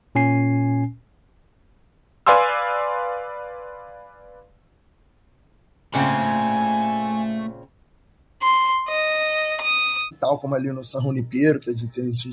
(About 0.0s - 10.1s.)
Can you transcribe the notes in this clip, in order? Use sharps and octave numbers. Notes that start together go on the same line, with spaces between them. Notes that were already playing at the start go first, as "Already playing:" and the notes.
A#2 C#4 G#5 C7
B4 D5 F5 G#5 C6 E6
A#2 C#3 A3 C4 G#5 B5
C6
D#5
D#6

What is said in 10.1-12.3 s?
tal como ali no San Junipero, que a gente tem no